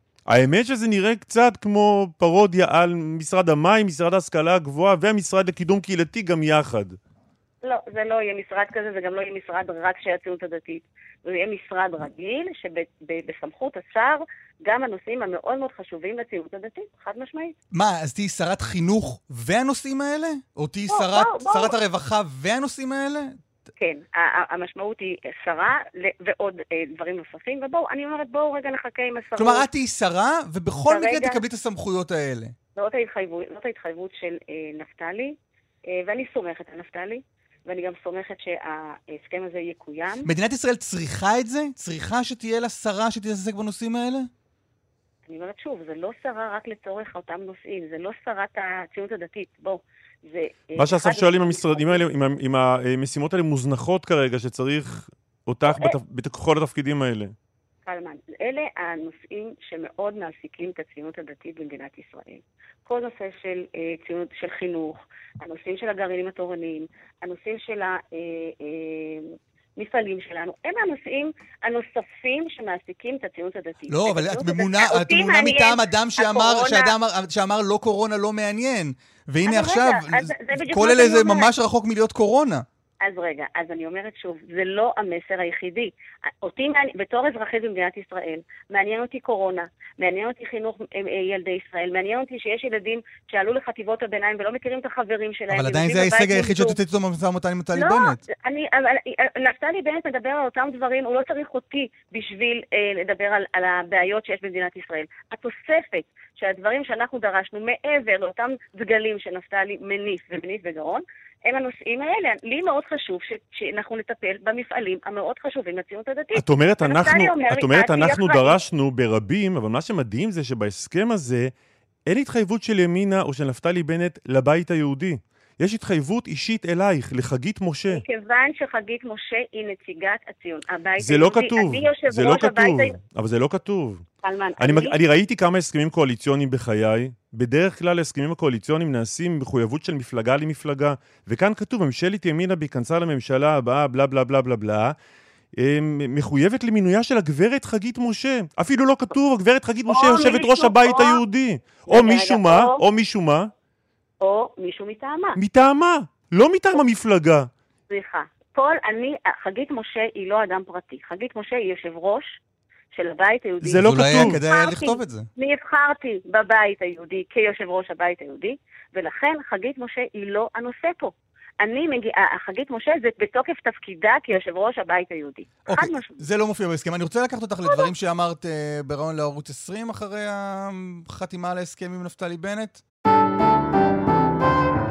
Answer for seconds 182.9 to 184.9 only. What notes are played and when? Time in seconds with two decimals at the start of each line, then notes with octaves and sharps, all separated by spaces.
183.05 A2 G3 D4 G4 A4
183.39 D2 D3 A3 E4 A4
183.73 A1 G2 G3 D4 G4
184.07 D2 C3 E3 G3 A4
184.41 E1 D2 D3 C5
184.75 A2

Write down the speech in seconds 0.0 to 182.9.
האמת שזה נראה קצת כמו פרודיה על משרד המים, משרד ההשכלה הגבוהה והמשרד לקידום קהילתי גם יחד. לא, זה לא יהיה משרד כזה, זה גם לא יהיה משרד רק של הציונות הדתית. זה יהיה משרד רגיל, שבסמכות השר, גם הנושאים המאוד מאוד חשובים לציונות הדתית, חד משמעית. מה, אז תהיי שרת חינוך והנושאים האלה? או תהיי שרת, בוא, בוא. שרת הרווחה והנושאים האלה? כן, המשמעות היא שרה ועוד אה, דברים נוספים, ובואו, אני אומרת, בואו רגע נחכה עם השרות. כלומר, את תהיי שרה, ובכל מקרה תקבלי את הסמכויות האלה. זאת ההתחייבות, זאת ההתחייבות של אה, נפתלי, אה, ואני סומכת על נפתלי. ואני גם סומכת שההסכם הזה יקוים. מדינת ישראל צריכה את זה? צריכה שתהיה לה שרה שתתעסק בנושאים האלה? אני אומרת שוב, זה לא שרה רק לצורך אותם נושאים, זה לא שרת הציונות הדתית, בוא. זה... אה, מה שאסף שואל אם המשרדים האלה, אם המשימות האלה מוזנחות כרגע, שצריך אותך אה, בכל התפקידים האלה. קלמן, אלה הנושאים שמאוד מעסיקים את הציונות הדתית במדינת ישראל. כל נושא של אה, ציונות, של חינוך, הנושאים של הגרעינים התורניים, הנושאים של המפעלים אה, שלנו, הם הנושאים הנוספים שמעסיקים את הציונות הדתית. לא, אבל את ממונה, את ממונה מטעם אדם שאמר, שאדם, שאמר לא קורונה לא מעניין. והנה עכשיו, כל אלה זה ממש רחוק מלהיות קורונה. אז רגע, אז אני אומרת שוב, זה לא המסר היחידי. אותי, בתור אזרחית במדינת ישראל, מעניין אותי קורונה, מעניין אותי חינוך אה, אה, ילדי ישראל, מעניין אותי שיש ילדים שעלו לחטיבות הביניים ולא מכירים את החברים שלהם. אבל עדיין זה ההישג היחיד שאת יוצאת איתו במשא ומתן עם נפתלי לא, בנט. לא, נפתלי בנט מדבר על אותם דברים, הוא לא צריך אותי בשביל אה, לדבר על, על הבעיות שיש במדינת ישראל. התוספת שהדברים שאנחנו דרשנו מעבר לאותם דגלים שנפתלי מניף ומניף בגרון, הם הנושאים האלה. לי מאוד חשוב ש, שאנחנו נטפל במפעלים המאוד חשובים לציונות הדתית. את אומרת, אנחנו, אומר, את אומרת, אנחנו דרשנו ברבים, אבל מה שמדהים זה שבהסכם הזה אין התחייבות של ימינה או של נפתלי בנט לבית היהודי. יש התחייבות אישית אלייך, לחגית משה. מכיוון שחגית משה היא נציגת הציון, הבית זה לא כתוב, זה לא כתוב, אבל זה לא כתוב. קלמן, אני, אני... אני ראיתי כמה הסכמים קואליציוניים בחיי. בדרך כלל ההסכמים הקואליציוניים נעשים מחויבות של מפלגה למפלגה, וכאן כתוב, ממשלת ימינה בהיכנסה לממשלה הבאה, בלה בלה בלה בלה בלה. מחויבת למינויה של הגברת חגית משה. אפילו לא כתוב, הגברת חגית משה יושבת ראש הבית. היהודי. או מישהו מה, או מישהו מה. או מישהו מטעמה. מטעמה, לא מטעם המפלגה. סליחה. כל אני, חגית משה היא לא אדם פרטי. חגית משה היא יושב ראש של הבית היהודי. זה לא כתוב. אולי היה כדאי לכתוב את זה. נבחרתי בבית היהודי כיושב ראש הבית היהודי, ולכן חגית משה היא לא הנושא פה. אני מגיעה, חגית משה זה בתוקף תפקידה כיושב ראש הבית היהודי. אוקיי, זה לא מופיע בהסכם. אני רוצה לקחת אותך לדברים שאמרת uh, בראיון לערוץ 20 אחרי החתימה על ההסכם עם נפתלי בנט.